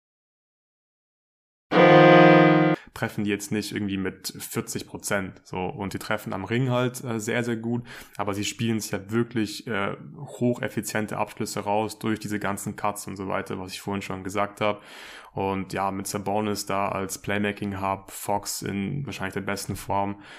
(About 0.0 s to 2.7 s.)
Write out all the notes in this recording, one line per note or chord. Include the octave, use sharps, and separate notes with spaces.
D#3 F3 B3